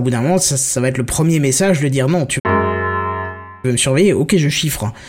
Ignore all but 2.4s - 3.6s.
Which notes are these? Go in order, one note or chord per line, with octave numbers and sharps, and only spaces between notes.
F#2 G#3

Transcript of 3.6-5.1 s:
veux me surveiller, ok, je chiffre.